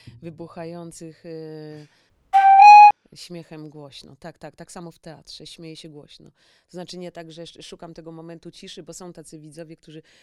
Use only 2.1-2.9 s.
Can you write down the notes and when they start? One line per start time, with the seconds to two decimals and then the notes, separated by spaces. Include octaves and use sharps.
2.34 G5
2.59 G#5